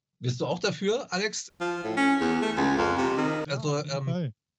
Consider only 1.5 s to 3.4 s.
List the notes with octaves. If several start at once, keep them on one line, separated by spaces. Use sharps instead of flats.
F3
A2
C#4
E2
A3
C#2
F2
C3
D#3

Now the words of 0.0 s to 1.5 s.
Bist du auch dafür, Alex?